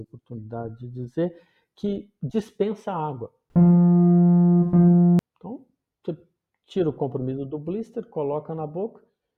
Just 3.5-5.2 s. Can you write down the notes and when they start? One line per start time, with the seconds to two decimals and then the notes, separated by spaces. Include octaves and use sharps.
3.56 F3
4.73 F3